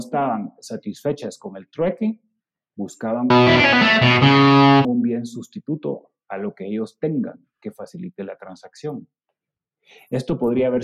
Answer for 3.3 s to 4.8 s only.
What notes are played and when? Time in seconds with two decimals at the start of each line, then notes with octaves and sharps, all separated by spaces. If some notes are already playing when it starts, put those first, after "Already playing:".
Already playing: B2
3.48 E4
3.56 D4
3.65 C#4
3.73 B3
3.82 A3
4.02 B2
4.22 C#3